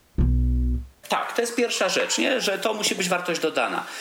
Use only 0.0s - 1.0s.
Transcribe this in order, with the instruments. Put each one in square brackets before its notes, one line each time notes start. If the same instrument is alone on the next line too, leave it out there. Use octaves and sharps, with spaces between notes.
[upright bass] B1 B2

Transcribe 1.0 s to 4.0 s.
Tak, to jest pierwsza rzecz, nie? że to musi być wartość dodana.